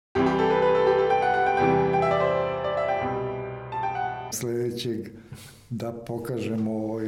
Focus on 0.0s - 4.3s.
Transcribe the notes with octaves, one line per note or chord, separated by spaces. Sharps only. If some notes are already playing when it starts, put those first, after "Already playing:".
C2 C3 E3 G3 G4
G4
A4
B4
B4
A4
G4
A4
G5
F#5
F#5
G5
E2 C3 E3 G3 G5
G5
E5
D5
C5
D5
E5
G5
C2 B2 G3
A5
G5
F#5